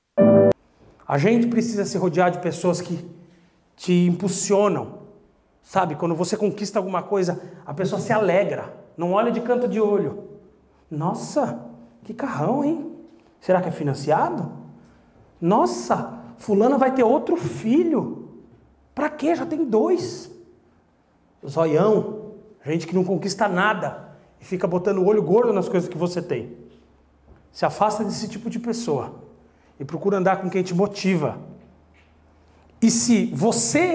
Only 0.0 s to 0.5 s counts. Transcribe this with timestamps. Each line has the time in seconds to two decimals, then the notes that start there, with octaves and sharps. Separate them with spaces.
0.18 A2 E3 G3 B3 D5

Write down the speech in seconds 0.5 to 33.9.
A gente precisa se rodear de pessoas que te impulsionam, sabe? Quando você conquista alguma coisa, a pessoa se alegra, não olha de canto de olho. Nossa, que carrão, hein? Será que é financiado? Nossa, fulana vai ter outro filho. Para quê? Já tem dois. Zoião, gente que não conquista nada e fica botando o olho gordo nas coisas que você tem. Se afasta desse tipo de pessoa e procura andar com quem te motiva. E se você